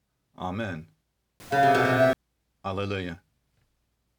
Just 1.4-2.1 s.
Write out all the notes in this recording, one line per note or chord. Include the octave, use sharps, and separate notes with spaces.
C#3 F5
C3
B2
C3
E5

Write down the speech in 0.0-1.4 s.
Amen.